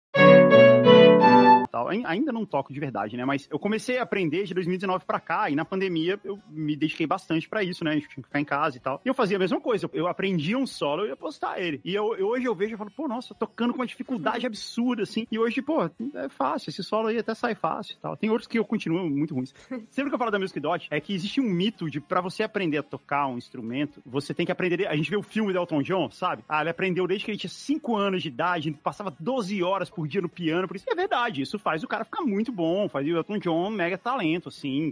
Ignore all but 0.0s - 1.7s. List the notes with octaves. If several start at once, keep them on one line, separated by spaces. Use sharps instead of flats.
D3 F#3 B3 C#5
B2 A3 C#5
D3 F#3 A3 B4
B2 G3 B3 A5